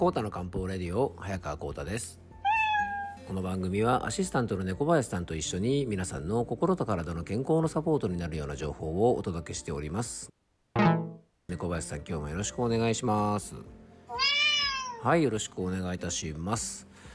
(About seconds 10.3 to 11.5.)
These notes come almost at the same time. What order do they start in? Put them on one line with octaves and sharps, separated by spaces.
A#2 G#3 A3 E3